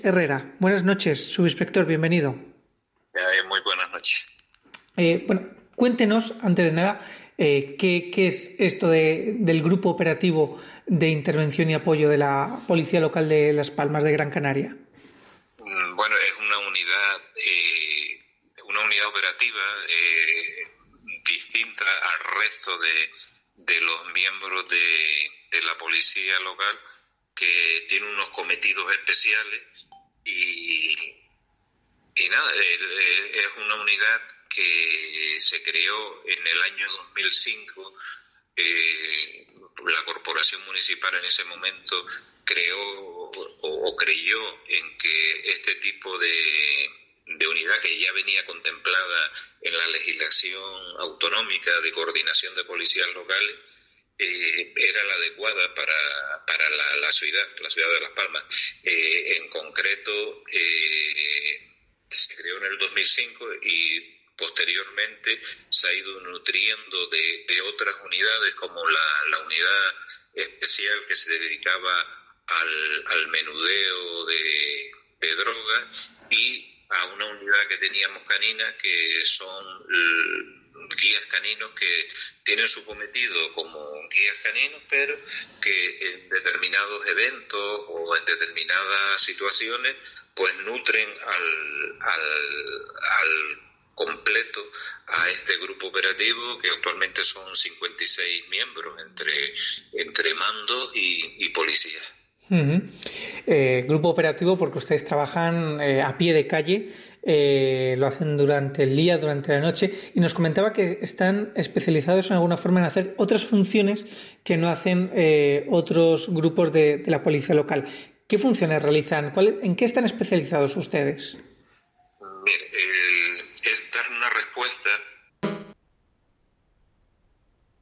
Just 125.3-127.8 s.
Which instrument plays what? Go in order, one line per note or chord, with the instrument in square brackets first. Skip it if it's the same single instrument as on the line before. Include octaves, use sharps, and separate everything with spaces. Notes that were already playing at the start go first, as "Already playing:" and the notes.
[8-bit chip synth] E3 G3 G#3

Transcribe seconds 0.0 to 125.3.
Herrera. Buenas noches, subinspector, bienvenido. muy buenas noches. bueno, cuéntenos, antes de nada, eh, ¿qué, es esto del Grupo Operativo de Intervención y Apoyo de la Policía Local de Las Palmas de Gran Canaria? Mm, bueno, es una unidad, eh, una unidad operativa eh, distinta al resto de, los miembros de, la policía local que tiene unos cometidos especiales y, y nada, es una unidad que se creó en el año 2005. Eh, la corporación municipal en ese momento creó o, creyó en que este tipo de, unidad que ya venía contemplada en la legislación autonómica de coordinación de policías locales eh, era la adecuada para, para la, ciudad, la ciudad de Las Palmas. Eh, en concreto, se creó en el 2005 y Posteriormente se ha ido nutriendo de, otras unidades como la, unidad especial que se dedicaba al, menudeo de, drogas y a una unidad que teníamos canina que son guías caninos que tienen su cometido como guías caninos, pero que en determinados eventos o en determinadas situaciones pues nutren al, al completo a este grupo operativo que actualmente son 56 miembros entre, entre mando y, policía. Eh, grupo operativo porque ustedes trabajan eh, a pie de calle, eh, lo hacen durante el día, durante la noche y nos comentaba que están especializados en alguna forma en hacer otras funciones que no hacen otros grupos de, la policía local. ¿Qué funciones realizan? ¿Cuál, ¿En qué están especializados ustedes? Mire, respuesta